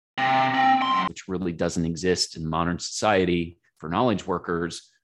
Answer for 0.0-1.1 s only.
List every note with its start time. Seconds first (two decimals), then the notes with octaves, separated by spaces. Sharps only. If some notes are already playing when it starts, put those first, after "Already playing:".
0.18 C3
0.54 C4
0.82 F#2 C6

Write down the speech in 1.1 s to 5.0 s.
which really doesn't exist in modern society for knowledge workers,